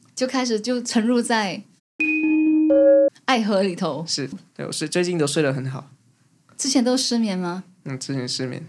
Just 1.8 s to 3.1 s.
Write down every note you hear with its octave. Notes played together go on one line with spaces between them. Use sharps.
D#4 D#7
D#4
D#4
C#5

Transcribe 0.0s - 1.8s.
就开始就沉入在